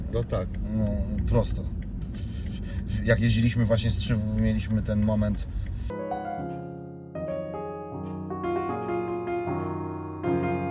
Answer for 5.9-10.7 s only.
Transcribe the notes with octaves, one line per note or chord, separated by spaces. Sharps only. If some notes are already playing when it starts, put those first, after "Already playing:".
Already playing: G#2 F3 B4
C#5
F#5
F5
F2 C#3 F3
F2 D#3 F#3 D#5
C#5
G#4
F#2 D#3 F#3
F#4
F4
F#4
A#2 F#3 G#4
F4
F4
F4
F#2 D#3 F#3
F#2 C#3 F3 F4
F4